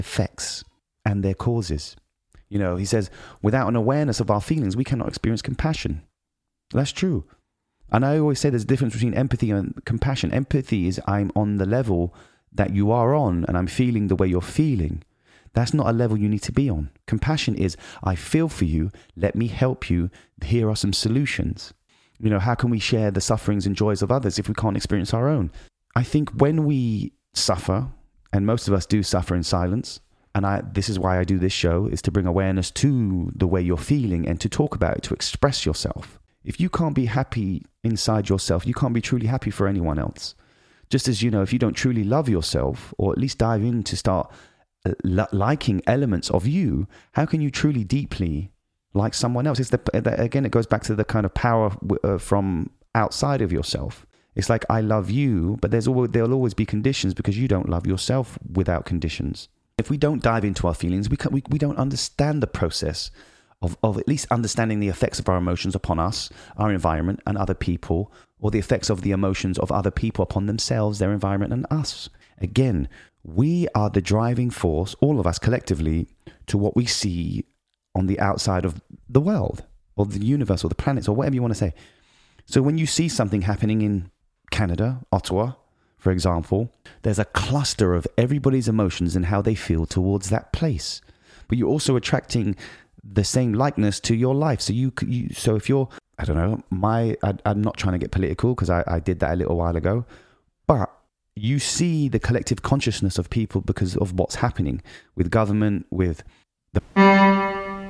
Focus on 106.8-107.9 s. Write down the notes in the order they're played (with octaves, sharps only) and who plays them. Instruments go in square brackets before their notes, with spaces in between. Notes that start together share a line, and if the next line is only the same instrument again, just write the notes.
[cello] G3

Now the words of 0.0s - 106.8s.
effects and their causes. You know, he says, without an awareness of our feelings, we cannot experience compassion. That's true. And I always say there's a difference between empathy and compassion. Empathy is I'm on the level that you are on and I'm feeling the way you're feeling. That's not a level you need to be on. Compassion is I feel for you, let me help you. Here are some solutions. You know, how can we share the sufferings and joys of others if we can't experience our own? I think when we suffer, and most of us do suffer in silence, and I, this is why I do this show, is to bring awareness to the way you're feeling and to talk about it, to express yourself. If you can't be happy inside yourself, you can't be truly happy for anyone else. Just as you know, if you don't truly love yourself, or at least dive in to start liking elements of you, how can you truly deeply like someone else? It's the, again, it goes back to the kind of power uh, from outside of yourself. It's like I love you, but there's always, there'll always be conditions because you don't love yourself without conditions. If we don't dive into our feelings, we, can, we, we don't understand the process of, of at least understanding the effects of our emotions upon us, our environment, and other people, or the effects of the emotions of other people upon themselves, their environment, and us. Again, we are the driving force, all of us collectively, to what we see on the outside of the world, or the universe, or the planets, or whatever you want to say. So when you see something happening in Canada, Ottawa, for example, there's a cluster of everybody's emotions and how they feel towards that place. But you're also attracting the same likeness to your life. So you, you so if you're, I don't know, my, I, am not trying to get political because I, I did that a little while ago, but you see the collective consciousness of people because of what's happening with government, with the